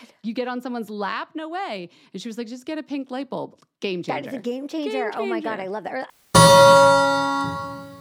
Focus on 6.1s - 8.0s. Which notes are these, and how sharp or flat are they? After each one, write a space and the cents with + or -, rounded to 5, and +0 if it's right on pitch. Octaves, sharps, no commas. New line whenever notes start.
C#4 +0 A#5 +45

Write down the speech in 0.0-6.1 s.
you get on someone's lap? No way. And she was like, Just get a pink light bulb. Game changer. is a game changer. Oh my god. I love that.